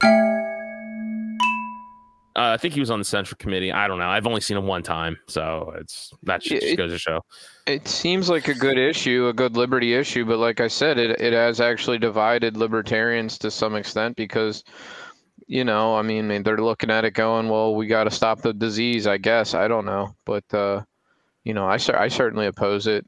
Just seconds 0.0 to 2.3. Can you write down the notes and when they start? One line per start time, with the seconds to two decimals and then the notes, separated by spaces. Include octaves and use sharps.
0.01 A3 E5 G5 F6 G#6 C#7
1.40 B5 E7